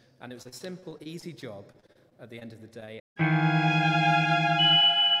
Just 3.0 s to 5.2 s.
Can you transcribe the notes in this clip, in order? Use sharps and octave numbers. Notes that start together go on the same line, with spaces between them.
D#3 E3 F5 G#5
F#7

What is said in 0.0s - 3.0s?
And it was a simple, easy job at the end of the day.